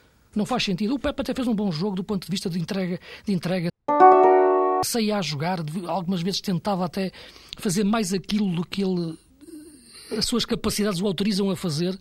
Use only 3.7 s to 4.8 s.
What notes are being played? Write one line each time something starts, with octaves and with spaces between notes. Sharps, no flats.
D4
F#4
E5
A#4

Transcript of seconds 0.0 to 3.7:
não faz sentido. O Pepe até fez um bom jogo do ponto de vista de entrega, de entrega